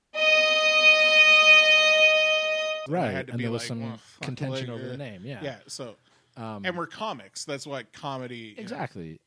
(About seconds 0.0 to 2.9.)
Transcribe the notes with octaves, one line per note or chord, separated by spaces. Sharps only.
D#5 D#6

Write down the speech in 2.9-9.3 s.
And I Right, had to and be there was like, some well, contention like, over the uh, name, yeah. Um, yeah. So, and we're comics. That's what comedy. you know. Exactly.